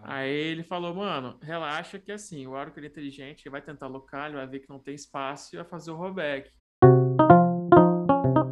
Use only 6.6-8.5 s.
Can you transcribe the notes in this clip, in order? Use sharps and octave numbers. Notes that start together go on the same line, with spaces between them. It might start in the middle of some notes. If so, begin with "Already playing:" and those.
C3 F#4
D#4
F3 F4
F4
F3 D#4
C#4
C3
D#4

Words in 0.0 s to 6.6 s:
Aí ele falou, mano, relaxa que assim, o Oracle é inteligente, ele vai tentar local, ele vai ver que não tem espaço e vai fazer o rollback.